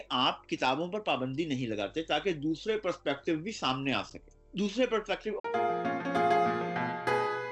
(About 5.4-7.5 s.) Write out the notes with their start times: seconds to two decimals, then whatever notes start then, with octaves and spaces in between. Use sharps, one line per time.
5.44 A#4
5.54 A#2 F4 G#4
5.69 F3
5.84 A#2 C#4 F4
6.00 F3 C#4
6.15 A#2 F4 G#4
6.30 F3 F4 G#4
6.46 A#2
6.61 F3
6.76 B2
7.07 B2 G#4 B4